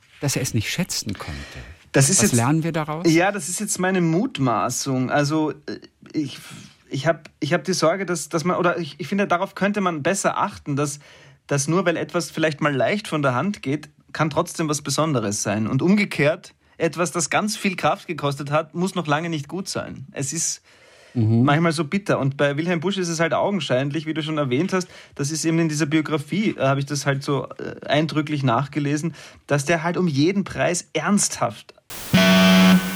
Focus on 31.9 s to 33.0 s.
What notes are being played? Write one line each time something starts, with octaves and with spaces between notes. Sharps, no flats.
F#3 E5